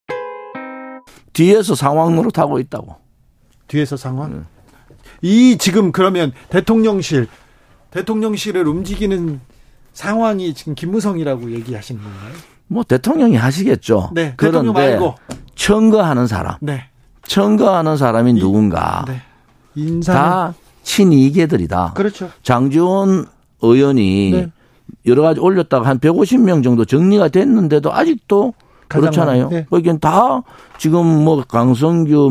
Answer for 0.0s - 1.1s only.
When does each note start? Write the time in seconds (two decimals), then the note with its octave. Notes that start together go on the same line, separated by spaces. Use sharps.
0.10 G#4 B4 C5
0.55 C4 D#4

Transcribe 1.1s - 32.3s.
뒤에서 상황 노릇하고 있다고. 뒤에서 상황. 네. 이 지금 그러면 대통령실 대통령실을 움직이는 상황이 지금 김무성이라고 얘기하시는 건가요? 뭐 대통령이 하시겠죠. 네, 대통령 그런데 말고. 청거하는 사람, 네. 청거하는 사람이 누군가 네. 인사 다 친이계들이다. 그렇죠. 장지원 의원이 네. 여러 가지 올렸다가 한 150명 정도 정리가 됐는데도 아직도 그렇잖아요. 네. 그러니까 다 지금 뭐 강성규